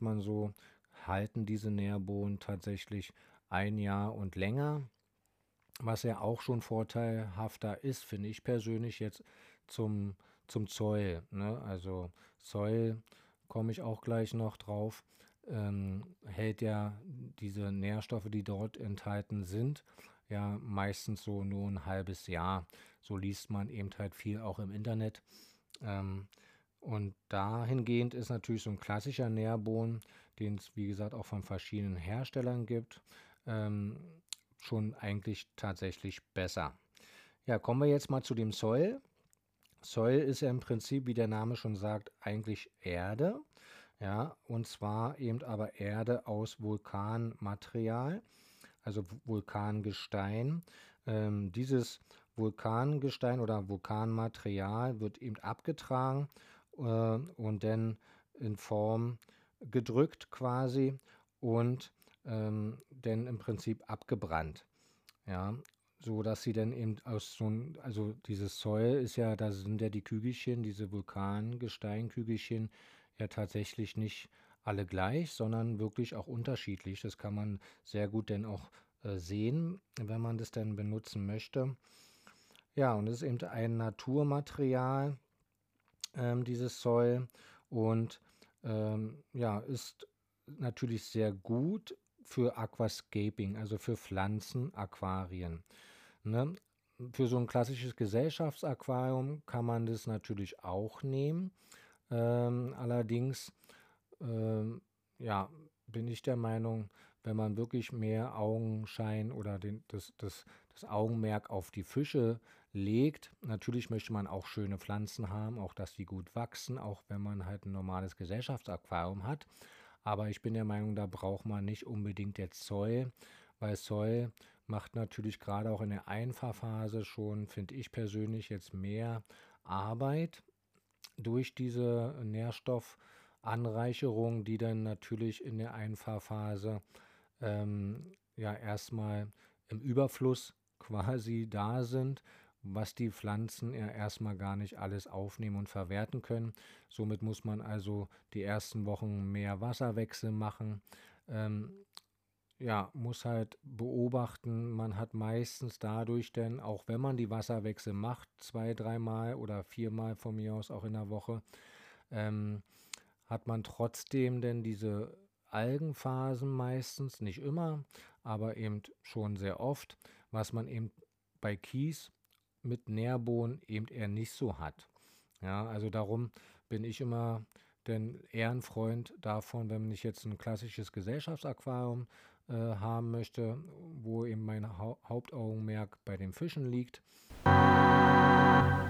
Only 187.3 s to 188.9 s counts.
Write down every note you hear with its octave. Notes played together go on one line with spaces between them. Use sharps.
F#2 C#3 B3 G5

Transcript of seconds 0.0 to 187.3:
man so, halten diese Nährbohnen tatsächlich ein Jahr und länger. Was ja auch schon vorteilhafter ist, finde ich persönlich jetzt zum, zum Zoll. Ne? Also Zoll komme ich auch gleich noch drauf, ähm, hält ja diese Nährstoffe, die dort enthalten sind, ja meistens so nur ein halbes Jahr. So liest man eben halt viel auch im Internet. Ähm, und dahingehend ist natürlich so ein klassischer Nährboden, den es wie gesagt auch von verschiedenen Herstellern gibt, ähm, schon eigentlich tatsächlich besser. Ja, kommen wir jetzt mal zu dem Soil. Soil ist ja im Prinzip, wie der Name schon sagt, eigentlich Erde. Ja, und zwar eben aber Erde aus Vulkanmaterial, also Vulkangestein. Ähm, dieses Vulkangestein oder Vulkanmaterial wird eben abgetragen äh, und dann in Form gedrückt quasi und ähm, dann im Prinzip abgebrannt. Ja, so dass sie dann eben aus so ein, also dieses Soil ist ja, da sind ja die Kügelchen, diese Vulkangesteinkügelchen ja tatsächlich nicht alle gleich, sondern wirklich auch unterschiedlich. Das kann man sehr gut dann auch äh, sehen, wenn man das dann benutzen möchte. Ja, und es ist eben ein Naturmaterial, ähm, dieses Soil, und ähm, ja, ist natürlich sehr gut für Aquascaping, also für Pflanzenaquarien. Ne? Für so ein klassisches Gesellschaftsaquarium kann man das natürlich auch nehmen. Ähm, allerdings, ähm, ja, bin ich der Meinung, wenn man wirklich mehr Augenschein oder den, das, das, das Augenmerk auf die Fische legt, natürlich möchte man auch schöne Pflanzen haben, auch dass die gut wachsen, auch wenn man halt ein normales Gesellschaftsaquarium hat. Aber ich bin der Meinung, da braucht man nicht unbedingt jetzt Zoll, weil Zoll macht natürlich gerade auch in der Einfahrphase schon, finde ich persönlich, jetzt mehr Arbeit durch diese Nährstoffanreicherung, die dann natürlich in der Einfahrphase ähm, ja erstmal im Überfluss quasi da sind was die Pflanzen ja erstmal gar nicht alles aufnehmen und verwerten können. Somit muss man also die ersten Wochen mehr Wasserwechsel machen. Ähm, ja, muss halt beobachten, man hat meistens dadurch denn, auch wenn man die Wasserwechsel macht, zwei, dreimal oder viermal von mir aus auch in der Woche, ähm, hat man trotzdem denn diese Algenphasen meistens, nicht immer, aber eben schon sehr oft, was man eben bei Kies mit Nährbohnen eben eher nicht so hat. Ja, also darum bin ich immer denn eher ein Freund davon, wenn ich jetzt ein klassisches Gesellschaftsaquarium äh, haben möchte, wo eben mein ha Hauptaugenmerk bei den Fischen liegt,